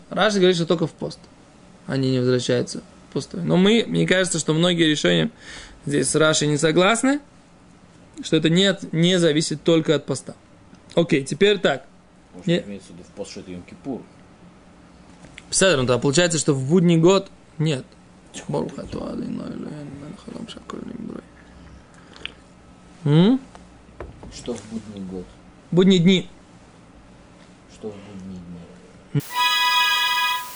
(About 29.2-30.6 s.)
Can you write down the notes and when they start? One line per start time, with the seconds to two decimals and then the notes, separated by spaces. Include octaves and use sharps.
29.35 B5 D#6 G#6